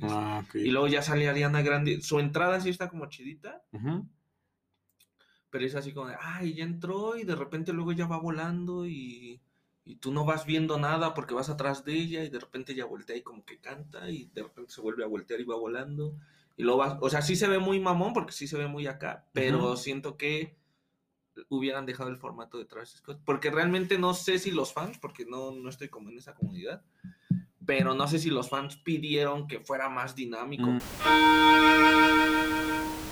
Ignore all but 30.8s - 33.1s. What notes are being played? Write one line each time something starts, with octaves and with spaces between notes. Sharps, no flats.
D#4 A#4